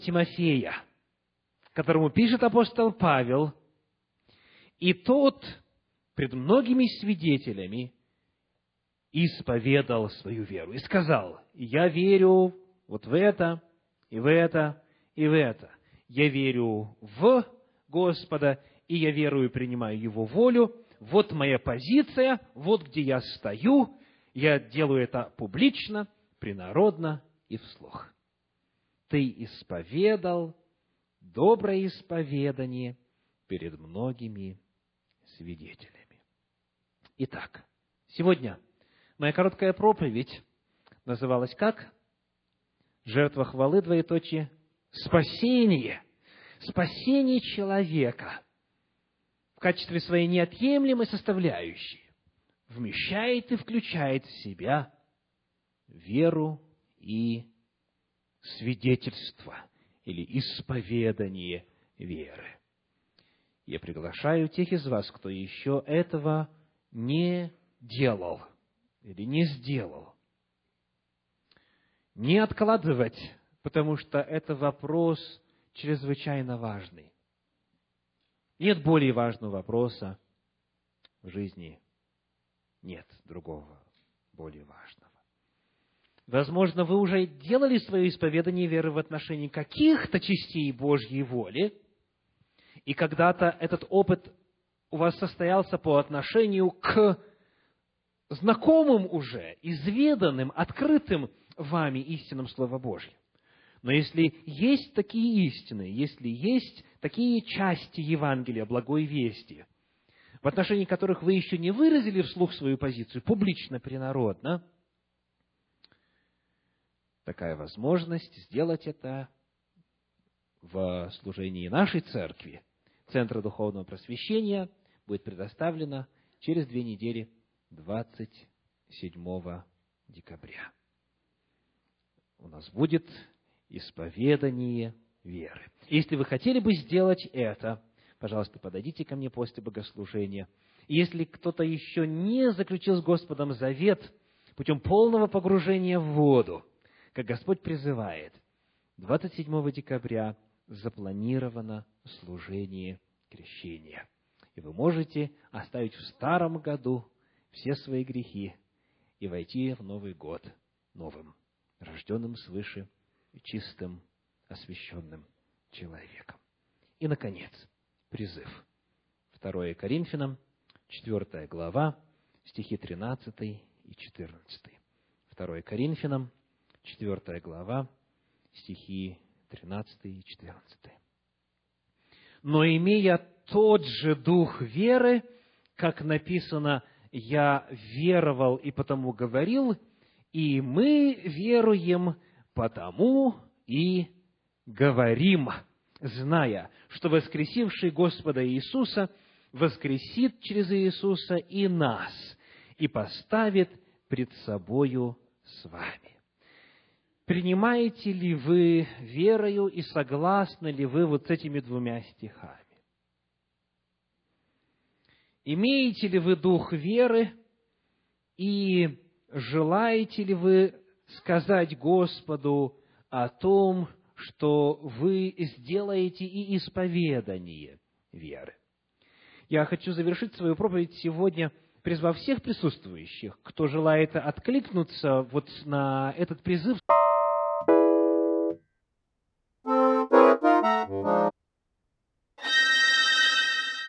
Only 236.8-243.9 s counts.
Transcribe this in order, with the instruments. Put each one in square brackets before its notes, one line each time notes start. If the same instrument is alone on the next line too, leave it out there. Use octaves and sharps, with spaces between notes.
[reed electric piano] D5 E5 A#5 C6 D#6
E4 G#4 B4 D5
[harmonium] C4 A4
C4 E4 G#4 A#4 B4 C#5
D#4 F4 A#4
A3 E5 F#5 A#5
G2
F3 G#3 D4 D#4
[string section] E6 G6 A#6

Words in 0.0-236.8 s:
Тимофея, которому пишет апостол Павел, и тот пред многими свидетелями исповедал свою веру и сказал, я верю вот в это, и в это, и в это. Я верю в Господа, и я верую и принимаю Его волю. Вот моя позиция, вот где я стою. Я делаю это публично, принародно и вслух. Ты исповедал доброе исповедание перед многими свидетелями. Итак, сегодня Моя короткая проповедь называлась как? Жертва хвалы, двоеточие, спасение. Спасение человека в качестве своей неотъемлемой составляющей вмещает и включает в себя веру и свидетельство или исповедание веры. Я приглашаю тех из вас, кто еще этого не делал– или не сделал. Не откладывать, потому что это вопрос чрезвычайно важный. Нет более важного вопроса в жизни. Нет другого более важного. Возможно, вы уже делали свое исповедание веры в отношении каких-то частей Божьей воли, и когда-то этот опыт у вас состоялся по отношению к знакомым уже, изведанным, открытым вами истинам Слова Божьего. Но если есть такие истины, если есть такие части Евангелия, благой вести, в отношении которых вы еще не выразили вслух свою позицию, публично, принародно, такая возможность сделать это в служении нашей церкви, Центра Духовного Просвещения, будет предоставлена через две недели 27 декабря. У нас будет исповедание веры. Если вы хотели бы сделать это, пожалуйста, подойдите ко мне после богослужения. если кто-то еще не заключил с Господом завет путем полного погружения в воду, как Господь призывает, 27 декабря запланировано служение крещения. И вы можете оставить в старом году все свои грехи и войти в Новый год новым, рожденным свыше, чистым, освященным человеком. И, наконец, призыв. 2 Коринфянам, 4 глава, стихи 13 и 14. 2 Коринфянам, 4 глава, стихи 13 и 14. «Но имея тот же дух веры, как написано, я веровал и потому говорил, и мы веруем потому и говорим, зная, что воскресивший Господа Иисуса воскресит через Иисуса и нас, и поставит пред собою с вами. Принимаете ли вы верою и согласны ли вы вот с этими двумя стихами? Имеете ли вы дух веры и желаете ли вы сказать Господу о том, что вы сделаете и исповедание веры? Я хочу завершить свою проповедь сегодня, призвав всех присутствующих, кто желает откликнуться вот на этот призыв